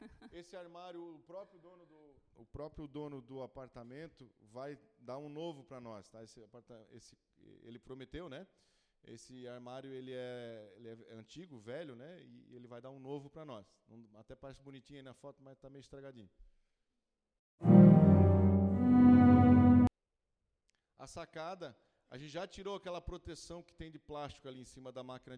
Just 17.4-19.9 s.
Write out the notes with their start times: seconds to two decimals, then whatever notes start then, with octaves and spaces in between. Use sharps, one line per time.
17.63 A#2 D#3 F3 G3
17.97 F#2 G3
18.68 F#1 G#2 B3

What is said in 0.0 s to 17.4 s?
Esse armário, o próprio dono do, o próprio dono do apartamento vai dar um novo para nós, tá? Esse, esse, ele prometeu, né? Esse armário ele é, ele é antigo, velho, né? E ele vai dar um novo para nós. Até parece bonitinho aí na foto, mas está meio estragadinho.